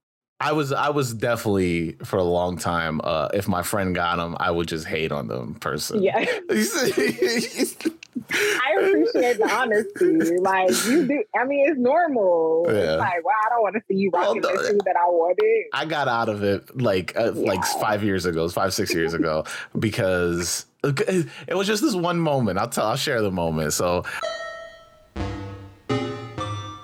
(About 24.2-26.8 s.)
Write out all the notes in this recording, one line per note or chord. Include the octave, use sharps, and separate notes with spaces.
D#5 E5 E6
C2 G2
A#2 C4 G#4
G#2 D6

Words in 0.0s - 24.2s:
I was I was definitely for a long time. Uh, if my friend got them, I would just hate on them person. Yeah. I appreciate the honesty. Like you do. I mean, it's normal. Yeah. It's like, wow, I don't want to see you rocking well, the shoe that I wanted. I got out of it like uh, yeah. like five years ago, five six years ago, because it was just this one moment. I'll tell. I'll share the moment. So